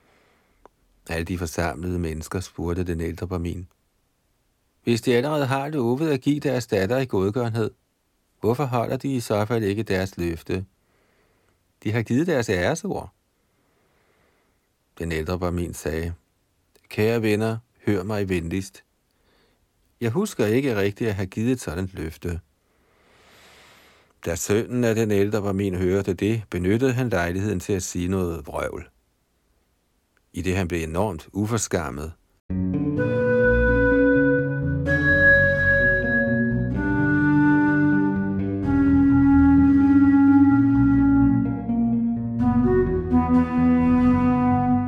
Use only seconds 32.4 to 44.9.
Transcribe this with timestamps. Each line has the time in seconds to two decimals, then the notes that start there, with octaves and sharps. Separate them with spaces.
32.50 F#2
32.74 D3
32.97 A#2 B4
33.21 A#2
33.45 A#1
33.68 C#4
33.92 C#4
34.16 C#3
34.39 C#3
34.62 E2
34.86 D3 C#5
35.09 F#1
35.33 F#1
35.57 F#1
35.80 B2
36.04 A#3
36.27 B2
36.51 B1
36.70 C#4
36.74 G2 D4
36.98 D3
37.21 D3
37.45 G2
37.68 D3
37.92 G3
38.16 G2
38.39 G2
38.63 E1 C#4
38.86 E1
39.10 E1
39.33 E2
39.57 G2
39.81 D4
40.04 G2
40.28 D4
40.51 A#2
40.75 B1
40.98 A#2
41.22 B1
41.45 A#3
41.69 A#3
41.93 A#3
42.17 A#2
42.39 F#1 B3
42.63 F#1 F#4
42.86 E2
43.11 E2 B3
43.33 E2 B3
43.58 E2
43.81 F#1
44.05 F#1
44.28 G1
44.52 G1